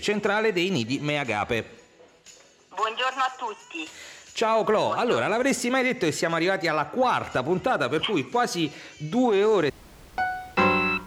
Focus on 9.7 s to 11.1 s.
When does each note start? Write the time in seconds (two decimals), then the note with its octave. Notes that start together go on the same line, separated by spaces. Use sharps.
10.18 F#5
10.57 G2 F#3 C5 E6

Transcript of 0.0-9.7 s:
centrale dei nidi Meagape. Buongiorno a tutti. Ciao Clo, allora l'avresti mai detto che siamo arrivati alla quarta puntata, per cui quasi due ore